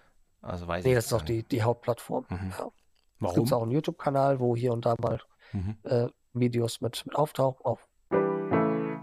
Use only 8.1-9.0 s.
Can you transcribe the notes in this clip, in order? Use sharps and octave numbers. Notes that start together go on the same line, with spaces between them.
E3 G3 D4 G4 B4
C#3 E3 A3